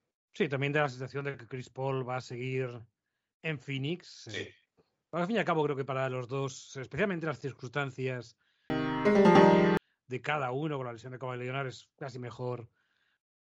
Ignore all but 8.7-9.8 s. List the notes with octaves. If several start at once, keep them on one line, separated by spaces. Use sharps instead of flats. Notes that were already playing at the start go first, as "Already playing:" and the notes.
Already playing: C3 D#3
G#3
G3
F3
D#3 G3